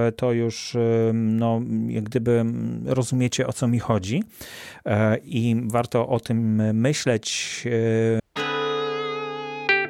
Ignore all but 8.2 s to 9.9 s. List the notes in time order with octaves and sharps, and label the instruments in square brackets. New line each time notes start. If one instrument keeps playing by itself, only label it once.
[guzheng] D3 C4 B4 [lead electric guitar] G#4
[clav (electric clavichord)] G4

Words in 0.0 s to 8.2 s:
to już no, jak gdyby rozumiecie o co mi chodzi i warto o tym myśleć,